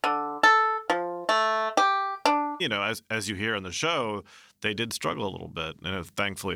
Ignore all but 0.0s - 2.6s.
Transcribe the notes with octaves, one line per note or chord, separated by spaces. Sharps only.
D3
A4
F3
A3
G4
D4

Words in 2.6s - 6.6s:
you know as, as you hear in the show they did struggle a little bit. And it, thankfully